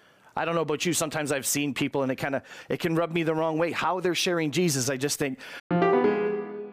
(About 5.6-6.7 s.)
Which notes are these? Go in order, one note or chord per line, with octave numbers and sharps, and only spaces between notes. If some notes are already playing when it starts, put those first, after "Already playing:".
F3
G4
B3
G#3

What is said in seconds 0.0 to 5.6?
I don't know about you. Sometimes I've seen people and it kind of it can rub me the wrong way. How they're sharing Jesus, I just think